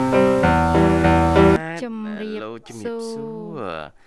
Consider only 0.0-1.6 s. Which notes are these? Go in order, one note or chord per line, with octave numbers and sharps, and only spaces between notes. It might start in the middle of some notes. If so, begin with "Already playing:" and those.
Already playing: C3 C4
G3 C4
E2
E3 G3
E2
E3 G3